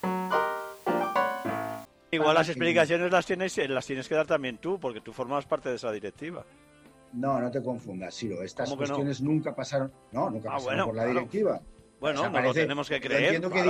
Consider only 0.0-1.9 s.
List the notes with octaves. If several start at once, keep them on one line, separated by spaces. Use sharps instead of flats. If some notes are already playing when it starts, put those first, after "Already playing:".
F#3
G4 A#4 D#5 C6 D6 F#6
F3 A#3 D4 F4 G4
G5 D6
C#5 D5 F#5 B5 C6
A1 A2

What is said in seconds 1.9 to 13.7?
Igual las explicaciones las tienes, eh, las tienes que dar también tú, porque tú formas parte de esa directiva. No, no te confundas, Siro. Estas cuestiones nunca pasaron, no, nunca Ah, pasaron bueno, por la claro. directiva. Bueno, O sea, nos lo tenemos que creer. entiendo que claro.